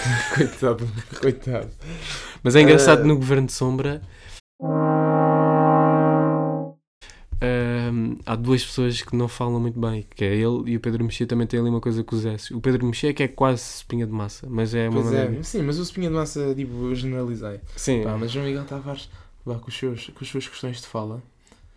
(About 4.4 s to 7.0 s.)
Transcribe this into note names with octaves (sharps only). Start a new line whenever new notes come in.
D#3 C4 C#4